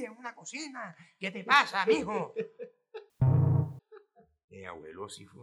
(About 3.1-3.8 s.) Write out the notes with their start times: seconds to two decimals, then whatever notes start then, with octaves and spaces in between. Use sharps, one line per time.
3.21 C3
3.26 G2
3.31 D#3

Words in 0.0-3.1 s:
en una cocina. ¿Qué te pasa, mijo?